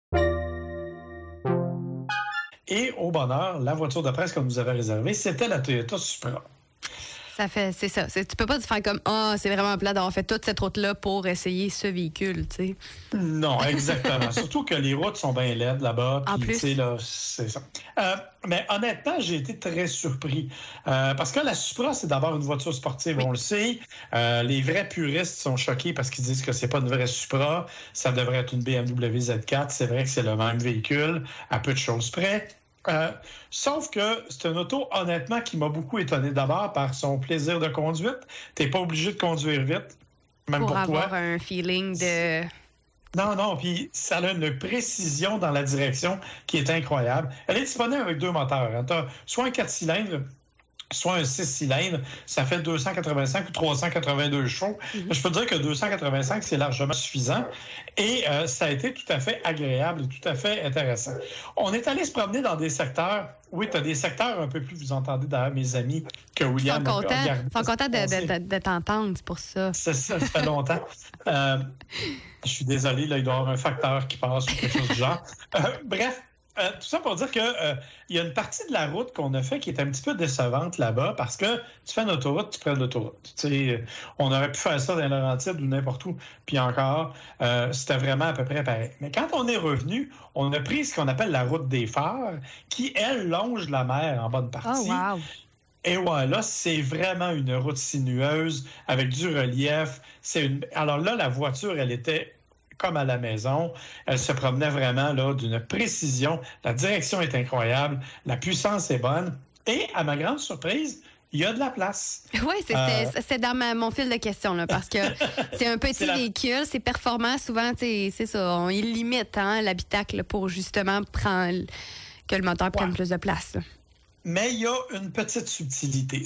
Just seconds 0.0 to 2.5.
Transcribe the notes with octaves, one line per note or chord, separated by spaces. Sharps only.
E2 F4 D5 A#6
C3 F3
G#5 D#6 F#6 G6
F6 A6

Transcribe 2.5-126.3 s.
et au bonheur, la voiture de presse qu'on nous avait réservée, c'était la Toyota Supra. Ça fait, c'est ça. Tu peux pas te faire comme, ah, c'est vraiment plat d'avoir fait toute cette route-là pour essayer ce véhicule, tu sais. Non, exactement. Surtout que les routes sont bien laides là-bas. En puis, plus. tu sais, là, c'est ça. Euh, mais honnêtement, j'ai été très surpris. Euh, parce que la Supra, c'est d'abord une voiture sportive, Oui. on le sait. Euh, les vrais puristes sont choqués parce qu'ils disent que c'est pas une vraie Supra. Ça devrait être une BMW Z4. C'est vrai que c'est le même véhicule, à peu de choses près. Euh, sauf que c'est une auto, honnêtement, qui m'a beaucoup étonné d'abord par son plaisir de conduite. T'es pas obligé de conduire vite, même Pour pour, toi. avoir un feeling de. Non, non, puis ça a une précision dans la direction qui est incroyable. Elle est disponible avec deux moteurs. Tu as soit un 4 cylindres, soit un 6 cylindres. Ça fait 285 ou 382 chevaux. Je peux dire que 285, c'est largement suffisant. Et euh, ça a été tout à fait agréable et tout à fait intéressant. On est allé se promener dans des secteurs. Oui, tu as des secteurs un peu plus, vous entendez d'ailleurs mes amis, que Ils sont William contents, ils sont contents de, passer. de, de- de t'entendre, c'est pour ça. C'est ça, ça fait longtemps. Euh, je suis désolé, là, il doit y avoir un facteur qui passe ou quelque chose du genre. Euh, bref, euh, tout ça pour dire que euh, il y a une partie de la route qu'on a fait qui est un petit peu décevante là-bas parce que tu fais une autoroute, tu prends l'autoroute. Tu sais, euh, on aurait pu faire ça dans Laurentides ou n'importe où, puis encore, euh, c'était vraiment à peu près pareil. Mais quand on est revenu, on a pris ce qu'on appelle la route des phares, qui, elle, longe la mer en bonne Oh, partie. wow. Et voilà, c'est vraiment une route sinueuse avec du relief. C'est une... Alors là, la voiture, elle était comme à la maison. Elle se promenait vraiment là d'une précision. La direction est incroyable. La puissance est bonne. Et à ma grande surprise, il y a de la place. Oui, c'est Euh, dans ma- mon fil de questions, là, parce que c'est un petit la- véhicule, c'est performant. Souvent, c'est ça, on, il limite hein, l'habitacle pour justement prendre que le moteur prenne Ouais. plus de place. là. Mais il y a une petite subtilité.